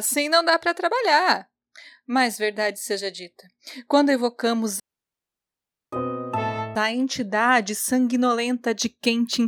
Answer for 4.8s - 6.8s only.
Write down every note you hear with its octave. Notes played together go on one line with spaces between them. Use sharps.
B2 B3 C4 D#5
A2 A4 E5 A5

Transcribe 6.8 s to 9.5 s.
a entidade sanguinolenta de Quentin